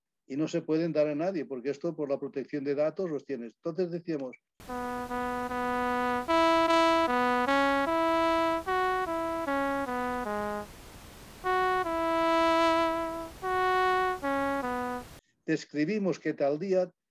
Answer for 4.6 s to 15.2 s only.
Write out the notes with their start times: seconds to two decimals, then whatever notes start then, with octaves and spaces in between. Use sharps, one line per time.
4.69 B3
5.10 B3
5.49 B3
6.29 E4
6.68 E4
7.07 B3
7.47 C#4
7.87 E4
8.67 F#4
9.07 E4
9.47 C#4
9.86 B3
10.26 G#3
11.45 F#4
11.85 E4
13.43 F#4
14.23 C#4
14.63 B3